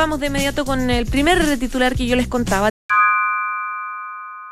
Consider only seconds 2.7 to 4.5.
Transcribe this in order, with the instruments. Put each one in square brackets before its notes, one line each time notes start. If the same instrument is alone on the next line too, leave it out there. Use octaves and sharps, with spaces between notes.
[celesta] C6 D#6 F#6 G#6 D7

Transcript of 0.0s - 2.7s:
Vamos de inmediato con el primer titular que yo les contaba.